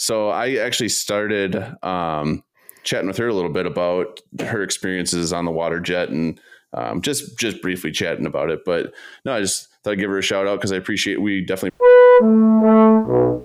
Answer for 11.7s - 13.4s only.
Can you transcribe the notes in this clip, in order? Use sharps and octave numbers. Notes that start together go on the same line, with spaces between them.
B4
A3
A3
B1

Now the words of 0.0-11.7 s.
So I actually started um, chatting with her a little bit about her experiences on the water jet and um, just just briefly chatting about it. But no, I just thought I'd give her a shout out because I appreciate we definitely